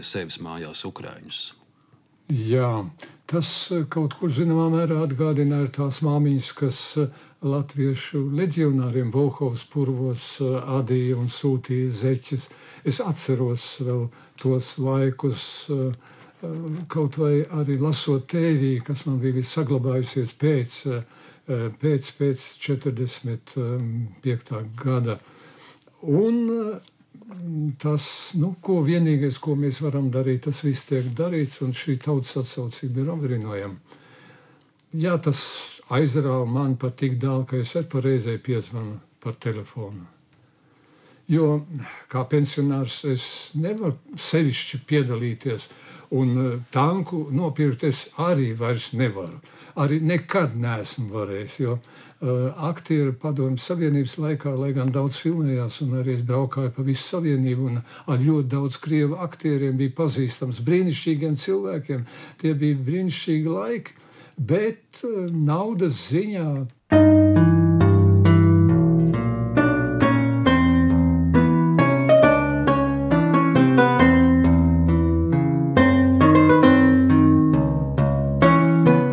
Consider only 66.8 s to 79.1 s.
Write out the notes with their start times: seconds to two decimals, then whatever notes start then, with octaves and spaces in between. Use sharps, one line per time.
66.92 G2 D#4 D#5
67.36 E3
67.81 G2
68.25 E3
68.69 B1
69.14 A#2
69.57 B1 D4 D5
70.02 A#2 C#4 C#5
70.46 E2 C4 C5
70.90 E2
71.34 E3 B3 B4
71.79 C3 C#4 C#5
72.09 D#5
72.22 C#2 D4 D5
72.67 C#2 C#4 C#5
73.11 E3 D4 D5
73.34 C#4 C#5
73.55 C3 C4 C5
73.78 B3 B4
73.99 E2 C4 C5
74.44 E2
74.88 E3
75.32 C#3
75.77 F#2 C4 C5
76.21 D#3 C#5
76.35 C5
76.49 B4
76.63 F#2 C4 C5
77.10 D#3
77.53 C#2
77.98 C#2
78.42 E3 C#4 C#5
78.86 C#3 B3 B4